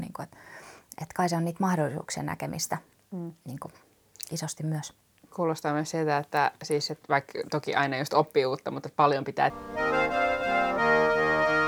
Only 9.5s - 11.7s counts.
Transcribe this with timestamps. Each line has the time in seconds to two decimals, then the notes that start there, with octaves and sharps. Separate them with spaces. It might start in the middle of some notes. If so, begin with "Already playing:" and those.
Already playing: G2 A#3
9.75 D#2 D#3 C4 A#4 D#5
9.92 C5 F5
10.09 G2 G3 C4 C5 F5
10.42 A#2 G3 C4
10.76 D#2 D#3 A#3 A#4 D#5
11.10 D#2 D#3 A#3
11.43 D#3 A#3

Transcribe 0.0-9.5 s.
Niinku, että et kai se on niitä mahdollisuuksien näkemistä mm. niinku, isosti myös. Kuulostaa myös siltä, että, siis, että vaikka toki aina just oppii uutta, mutta paljon pitää